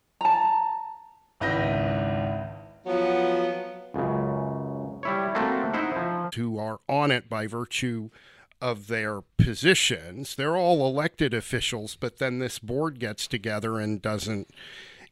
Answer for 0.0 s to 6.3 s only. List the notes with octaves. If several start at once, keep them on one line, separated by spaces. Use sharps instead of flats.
A5 A#5
G#1 C#2 E4 B4 G6 A#6
F3 F#3 B3
C#2 F#2 C#3
G3 E4 C#5
A3 A#3 C4 F#4 A4
D#4 E4 C5 F#5
F3